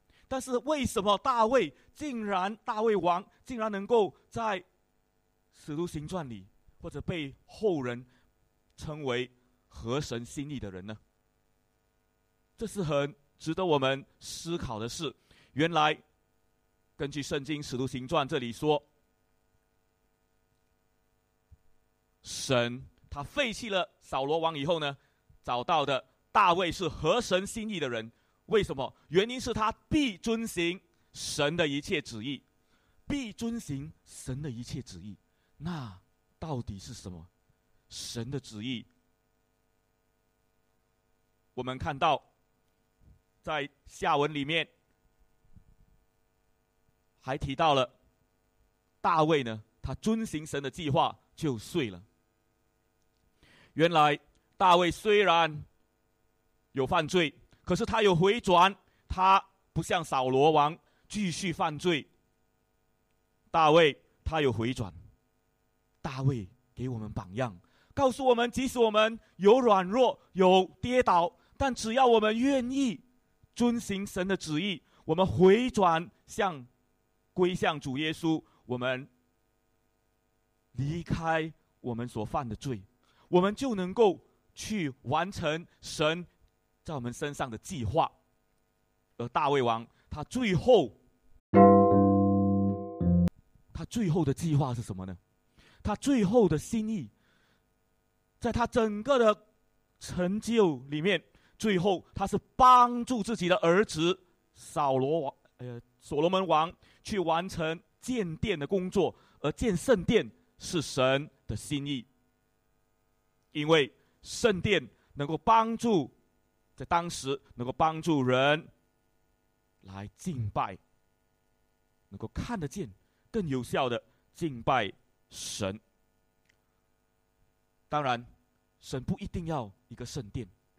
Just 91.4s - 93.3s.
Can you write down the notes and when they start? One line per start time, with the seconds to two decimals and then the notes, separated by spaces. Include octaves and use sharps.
91.53 G2 G3 E4 G4 B4 F5 C6
91.91 G2 G3
93.01 F2 F3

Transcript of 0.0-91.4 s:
但是为什么大卫竟然大卫王竟然能够在使徒行传里？或者被后人称为合神心意的人呢？这是很值得我们思考的事。原来，根据《圣经·使徒行传》这里说，神他废弃了扫罗王以后呢，找到的大卫是合神心意的人。为什么？原因是他必遵行神的一切旨意，必遵行神的一切旨意。那。到底是什么？神的旨意。我们看到，在下文里面还提到了大卫呢，他遵行神的计划就睡了。原来大卫虽然有犯罪，可是他有回转，他不像扫罗王继续犯罪。大卫他有回转。大卫给我们榜样，告诉我们，即使我们有软弱、有跌倒，但只要我们愿意遵行神的旨意，我们回转向归向主耶稣，我们离开我们所犯的罪，我们就能够去完成神在我们身上的计划。而大卫王他最后，